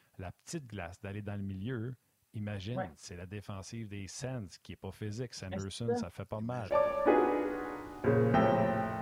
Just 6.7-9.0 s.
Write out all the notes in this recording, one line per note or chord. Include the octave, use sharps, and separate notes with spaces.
C#5 D5 A5 D6
D4 D#4 F4 F#4 G#4 B4
A#1 C#3
F2 A2 C3 G5 E6